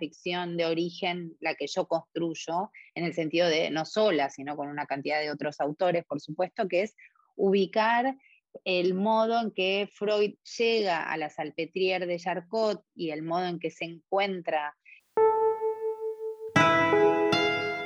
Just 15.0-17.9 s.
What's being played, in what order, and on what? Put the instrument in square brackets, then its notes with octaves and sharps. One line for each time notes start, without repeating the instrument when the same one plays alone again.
[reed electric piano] A4
[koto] E4 B4
[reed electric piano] G#4
[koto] F5